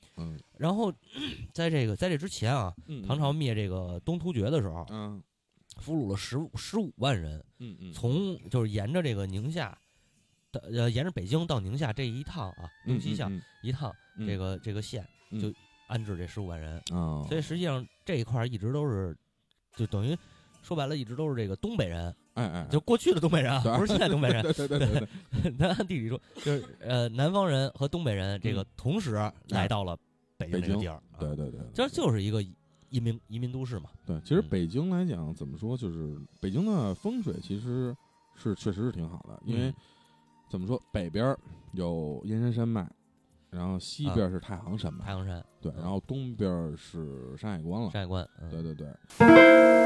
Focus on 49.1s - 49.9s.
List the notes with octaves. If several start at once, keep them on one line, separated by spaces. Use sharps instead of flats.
A#3
E4
C5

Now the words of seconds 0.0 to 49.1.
嗯，然后在这个在这之前啊，唐朝灭这个东突厥的时候，嗯。俘虏了十十五万人，嗯嗯，从就是沿着这个宁夏，的呃，沿着北京到宁夏这一趟啊，东西向一趟，这个这个县就安置这十五万人啊。所以实际上这一块一直都是，就等于说白了，一直都是这个东北人，哎哎，就过去的东北人啊，不是现在东北人。对对对对对，咱按地理说，就是呃，南方人和东北人这个同时来到了北京这个地儿。对对对，这就是一个。移民移民都市嘛，对，其实北京来讲，怎么说，就是北京的风水其实是确实是挺好的，因为怎么说，北边有燕山山脉，然后西边是太行山脉，太行山，对，然后东边是山海关了，山海关，对对对，